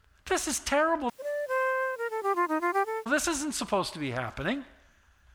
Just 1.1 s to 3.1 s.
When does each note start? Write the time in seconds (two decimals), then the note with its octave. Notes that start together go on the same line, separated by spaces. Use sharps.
1.19 C5
1.23 D5
1.48 C5
1.98 A#4
2.10 A4
2.23 G4
2.36 F4
2.48 D#4
2.61 F4
2.73 G4
2.86 A4